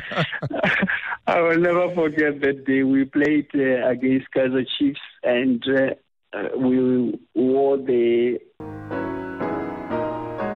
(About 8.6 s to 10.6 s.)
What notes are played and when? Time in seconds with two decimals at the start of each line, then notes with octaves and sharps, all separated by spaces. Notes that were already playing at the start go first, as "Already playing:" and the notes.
Already playing: G#2 D#3 A#3
8.91 F#3 C#4 E4 B4
9.40 F#2 E3 B3 D#4 G#4
9.90 A#2 A#3 D#4 A#4 D#5
10.38 G#3 F#4 C#5